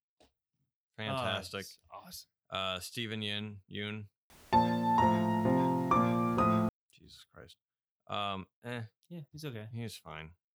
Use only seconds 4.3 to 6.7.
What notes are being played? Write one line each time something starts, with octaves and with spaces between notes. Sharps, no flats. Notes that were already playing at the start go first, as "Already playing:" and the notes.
A#2 F3 A5
A2 F3 A#5
C3 F3
A#2 F3 D6
A2 F3 D#6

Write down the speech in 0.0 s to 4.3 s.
Oh, fantastic. it's awesome. uh, Steven Yin, Yeun,